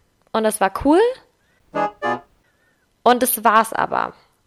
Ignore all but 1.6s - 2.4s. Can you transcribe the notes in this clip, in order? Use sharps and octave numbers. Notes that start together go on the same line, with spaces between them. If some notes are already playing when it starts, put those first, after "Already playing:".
E3 G#3 D4 G#4
B2 B3 F4 G#4 D5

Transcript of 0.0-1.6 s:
und es war cool